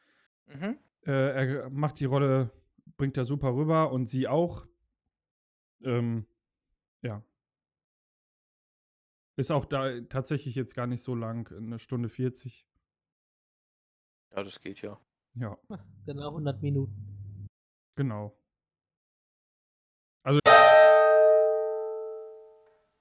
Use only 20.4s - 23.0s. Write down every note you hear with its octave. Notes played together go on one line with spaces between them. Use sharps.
A4 D#5 E5 G5